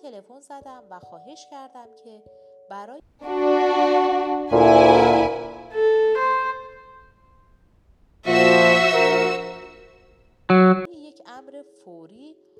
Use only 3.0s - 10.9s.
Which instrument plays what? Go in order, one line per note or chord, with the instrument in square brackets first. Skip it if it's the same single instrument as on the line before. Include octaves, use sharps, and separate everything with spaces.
[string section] D4 F#4
[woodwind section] D2 A#2 [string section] E4 G#5
[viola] A4
C5
[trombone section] A#2 F3 [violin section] F#4 C5 E6 [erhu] E5
[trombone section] A#1 A#4
[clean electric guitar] F#3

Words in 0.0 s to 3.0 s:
تلفن زدم و خواهش کردم که برای